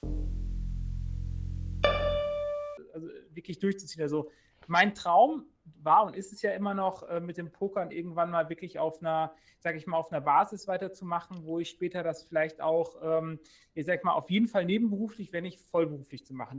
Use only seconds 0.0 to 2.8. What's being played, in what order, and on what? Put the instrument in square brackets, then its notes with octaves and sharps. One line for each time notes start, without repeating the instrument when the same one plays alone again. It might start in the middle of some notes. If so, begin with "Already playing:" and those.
[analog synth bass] F1
[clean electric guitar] D5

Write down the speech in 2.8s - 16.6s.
also wirklich durchzuziehen. Also mein Traum war und ist es ja immer noch, äh, mit dem Pokern irgendwann mal wirklich auf einer, sage ich mal, auf einer Basis weiterzumachen, wo ich später das vielleicht auch, ähm, ich sag mal, auf jeden Fall nebenberuflich, wenn nicht vollberuflich zu machen.